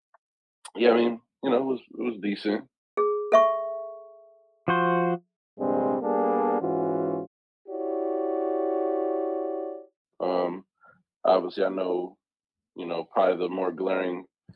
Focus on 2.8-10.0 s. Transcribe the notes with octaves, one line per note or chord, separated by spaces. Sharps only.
G#4
A4 E5 C#6
F3 F#4 C5
A#1 G2 C3 G3 G#3 C4
G3 A#3 B3 D4 G#4 A4
G#2 E3 C#4 F4 F#4
E4 F#4 G4 C#5 D5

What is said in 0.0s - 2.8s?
yeah, I mean, you know, it was it was decent.